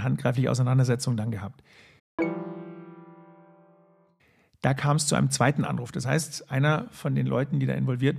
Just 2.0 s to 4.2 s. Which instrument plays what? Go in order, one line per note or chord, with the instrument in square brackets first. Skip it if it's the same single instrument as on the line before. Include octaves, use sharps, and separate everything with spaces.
[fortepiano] E3 F3 G3 [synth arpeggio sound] E4 B4 C#7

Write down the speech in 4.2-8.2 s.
Da kam es zu einem zweiten Anruf. Das heißt, einer von den Leuten, die da involviert